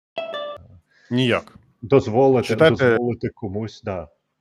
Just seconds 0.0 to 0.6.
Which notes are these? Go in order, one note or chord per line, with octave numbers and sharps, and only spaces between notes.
E5
D5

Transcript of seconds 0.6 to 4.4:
Ніяк. дозволити, дозволити комусь. Да,